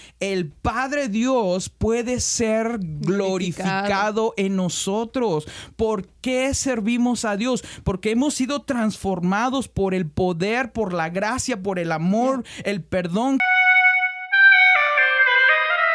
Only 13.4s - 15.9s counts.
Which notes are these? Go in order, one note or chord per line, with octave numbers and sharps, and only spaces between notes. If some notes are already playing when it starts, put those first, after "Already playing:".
Already playing: F#5
G5
F#5
D5
C5
C5
B4
C5
D#5
F5
E5